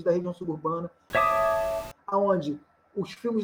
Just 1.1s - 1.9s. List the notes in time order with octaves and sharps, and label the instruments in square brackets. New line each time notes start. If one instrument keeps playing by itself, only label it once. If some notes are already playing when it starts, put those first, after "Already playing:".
[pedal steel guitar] C#5 E5 A5 D6 D#6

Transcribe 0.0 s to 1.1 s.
da região suburbana,